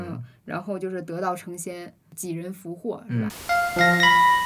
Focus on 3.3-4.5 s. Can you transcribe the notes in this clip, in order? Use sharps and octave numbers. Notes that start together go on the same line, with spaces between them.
F5
F3 F5 A#6
B5 A#6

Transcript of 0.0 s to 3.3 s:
嗯，然后就是得道成仙，几人福祸，是吧？